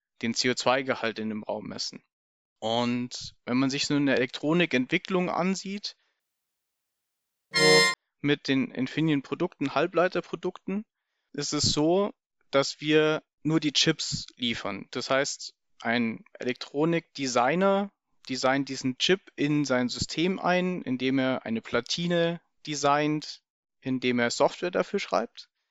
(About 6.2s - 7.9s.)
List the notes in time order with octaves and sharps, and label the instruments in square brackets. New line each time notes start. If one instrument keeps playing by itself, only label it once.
[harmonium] D#3 F#3 [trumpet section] F4 A#5 C6